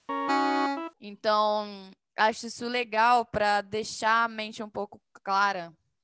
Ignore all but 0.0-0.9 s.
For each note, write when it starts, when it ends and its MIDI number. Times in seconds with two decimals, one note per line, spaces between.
0.09 0.28 61
0.09 0.28 70
0.28 0.74 61
0.28 0.66 63
0.28 0.66 66
0.28 0.66 73
0.77 0.87 64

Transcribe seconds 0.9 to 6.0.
Então, acho isso legal para deixar a mente um pouco clara